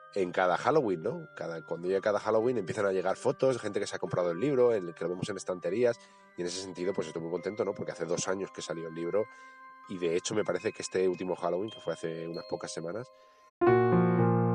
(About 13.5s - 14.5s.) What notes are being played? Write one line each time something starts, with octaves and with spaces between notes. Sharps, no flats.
F4
A#2 F#4
F3
A#2